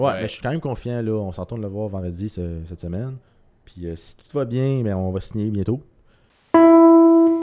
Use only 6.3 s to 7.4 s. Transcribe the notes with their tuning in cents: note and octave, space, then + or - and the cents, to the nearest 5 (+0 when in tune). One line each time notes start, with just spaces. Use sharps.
E4 +10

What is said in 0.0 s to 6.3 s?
Ouais, Ouais. mais je suis quand même confiant, là. On s'entend de le voir vendredi ce- cette semaine. Puis euh, si tout va bien, ben, on va signer bientôt.